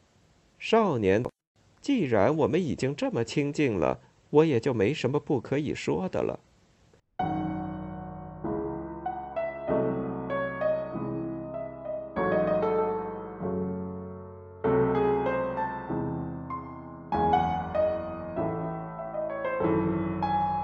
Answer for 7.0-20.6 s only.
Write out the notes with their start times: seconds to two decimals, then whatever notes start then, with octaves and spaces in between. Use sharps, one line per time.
7.19 G#1 F#2 D#3 F#5
8.44 C#2 C#3 E3 G#3
9.06 F#5
9.36 E5
9.68 C2 C3 F#3 A3 D#5
10.30 C#5
10.61 D#5
10.92 C2 C3 E3 G#3
11.54 E5
11.85 D#5
12.16 A1 G#2 F#3 A3 C#5
12.32 D#5
12.47 D#5
12.62 A4
12.78 A4
13.40 F#2 C#3 F#3 A3
14.64 C#2 C3 F#3 A3 A4
14.95 G#4
15.26 C5
15.57 A5
15.89 E2 C3 E3 G#3
16.50 C6
17.12 F#1 E2 C#3 G#3 G#5
17.33 F#5
17.75 D#5
18.36 A1 A2 E3 A3 E5
18.98 E5
19.14 D#5
19.30 C#5
19.44 C5
19.60 G#1 F#2 E3 A4
20.22 G#5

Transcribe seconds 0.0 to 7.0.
少年，既然我们已经这么亲近了，我也就没什么不可以说的了。